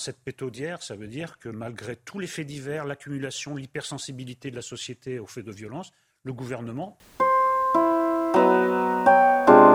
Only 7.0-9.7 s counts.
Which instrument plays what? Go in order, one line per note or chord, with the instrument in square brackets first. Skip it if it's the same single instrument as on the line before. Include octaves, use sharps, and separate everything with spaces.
[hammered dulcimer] C5
E4
F#3 B3 D#5
C#5 G5
C3 G#3 D4 F4